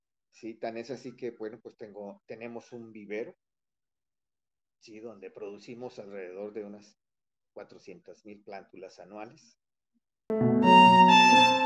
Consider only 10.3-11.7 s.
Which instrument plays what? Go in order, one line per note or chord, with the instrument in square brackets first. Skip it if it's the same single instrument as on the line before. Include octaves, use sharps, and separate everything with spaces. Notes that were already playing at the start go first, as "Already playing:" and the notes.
Already playing: [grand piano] A3
B2
[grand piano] F#3 [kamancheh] A#5
[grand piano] B2
[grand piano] C4 [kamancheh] A5
[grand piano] C4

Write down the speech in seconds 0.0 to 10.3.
Sí, tan es así que, bueno, pues tengo, tenemos un vivero, sí, donde producimos alrededor de unas 400 mil plántulas anuales.